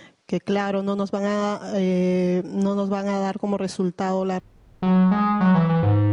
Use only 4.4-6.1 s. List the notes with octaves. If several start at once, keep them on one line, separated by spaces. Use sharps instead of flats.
F#3
G#3
F#3
E3
E3
G#2